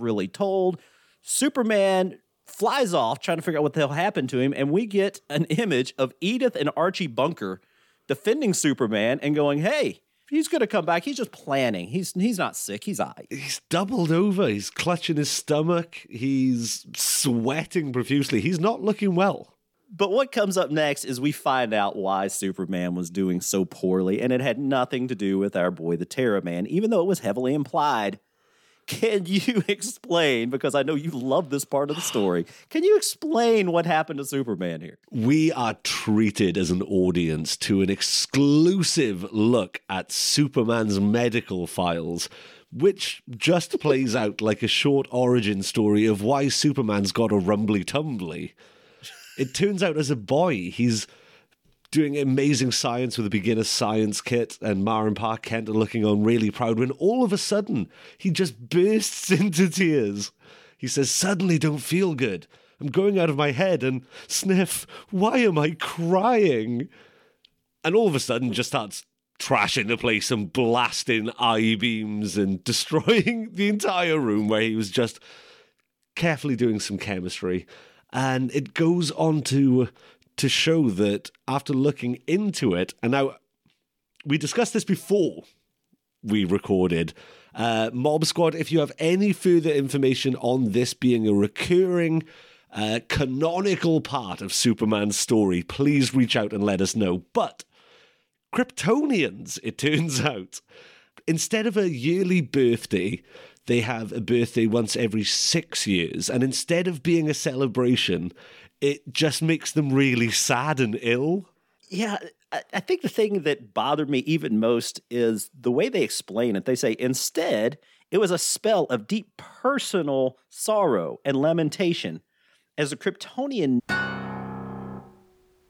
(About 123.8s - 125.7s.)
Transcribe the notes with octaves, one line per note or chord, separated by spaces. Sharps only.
C2 G2 F#4 F#5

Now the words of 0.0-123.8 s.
really told? Superman flies off trying to figure out what the hell happened to him, and we get an image of Edith and Archie Bunker defending Superman and going, hey, he's going to come back. He's just planning. He's he's not sick. He's I. He's doubled over. He's clutching his stomach. He's sweating profusely. He's not looking well. But what comes up next is we find out why Superman was doing so poorly, and it had nothing to do with our boy the Terra Man, even though it was heavily implied. Can you explain, because I know you love this part of the story, can you explain what happened to Superman here? We are treated as an audience to an exclusive look at Superman's medical files, which just plays out like a short origin story of why Superman's got a rumbly tumbly. It turns out as a boy, he's doing amazing science with a beginner science kit, and Ma and Pa Kent are looking on really proud when all of a sudden he just bursts into tears. He says, Suddenly don't feel good. I'm going out of my head and sniff, why am I crying? And all of a sudden just starts trashing the place and blasting eye beams and destroying the entire room where he was just carefully doing some chemistry and it goes on to to show that after looking into it, and now we discussed this before we recorded. Uh, Mob Squad, if you have any further information on this being a recurring uh, canonical part of Superman's story, please reach out and let us know. But Kryptonians, it turns out, instead of a yearly birthday, they have a birthday once every six years. And instead of being a celebration, it just makes them really sad and ill. Yeah, I think the thing that bothered me even most is the way they explain it. They say instead, it was a spell of deep personal sorrow and lamentation as a Kryptonian